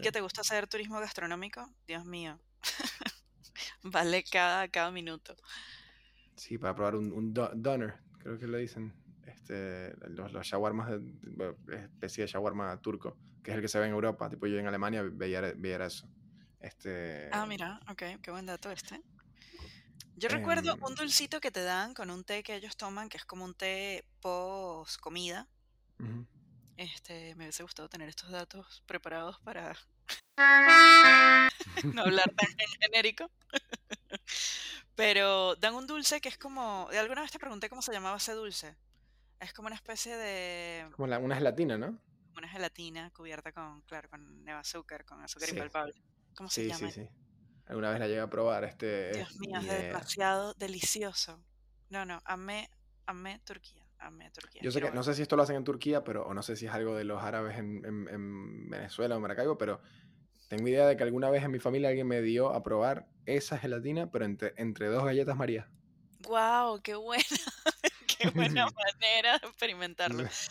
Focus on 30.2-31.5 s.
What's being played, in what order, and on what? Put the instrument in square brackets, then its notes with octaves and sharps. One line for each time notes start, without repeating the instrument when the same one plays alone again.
[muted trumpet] C#4
E4
C4